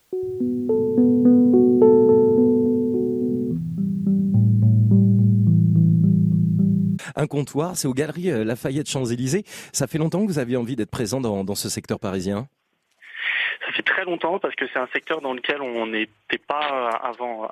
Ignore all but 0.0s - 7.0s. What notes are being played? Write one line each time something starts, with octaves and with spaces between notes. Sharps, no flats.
F#4
B3
A4
B3
B3
F#4
A4
A4
B3
B3
F#4
B3
E3
G3
G3
A2
A2
G3
A2
E3
E3
G3
E3
G3